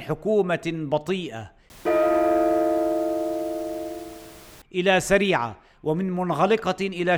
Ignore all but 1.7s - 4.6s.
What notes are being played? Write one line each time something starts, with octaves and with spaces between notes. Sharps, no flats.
E4 F4 A4 D#5 F5